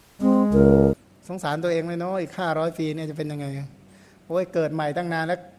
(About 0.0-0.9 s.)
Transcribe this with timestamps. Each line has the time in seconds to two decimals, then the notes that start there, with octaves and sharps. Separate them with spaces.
0.21 G#3 C4
0.53 C#2 A#4